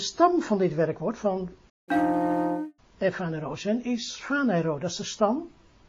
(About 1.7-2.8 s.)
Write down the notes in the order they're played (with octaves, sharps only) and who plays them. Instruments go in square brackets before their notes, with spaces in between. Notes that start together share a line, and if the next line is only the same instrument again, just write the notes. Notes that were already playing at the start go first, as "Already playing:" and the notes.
[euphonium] F3 [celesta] D4 F5 [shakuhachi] D#4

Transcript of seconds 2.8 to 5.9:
Efanerosen is Phaneiro. Dat is de stam.